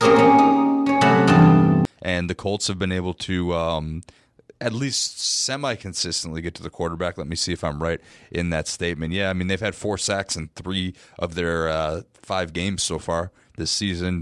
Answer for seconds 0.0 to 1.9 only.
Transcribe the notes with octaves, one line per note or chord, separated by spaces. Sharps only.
A#3 C4 C#4 G4 G#4 A#4
A#3 C#4
D#4
C#4 C#5
C3 F#3 A3 F#5 B5
E2 G2 F4 G5 A5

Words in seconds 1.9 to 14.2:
and the Colts have been able to um, at least semi consistently get to the quarterback. Let me see if I'm right in that statement. Yeah, I mean they've had four sacks in three of their uh, five games so far this season.